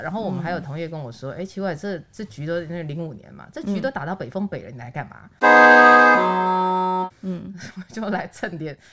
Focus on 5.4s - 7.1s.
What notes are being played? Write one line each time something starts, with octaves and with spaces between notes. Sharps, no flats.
B3 D#4 G#4 C5
F#3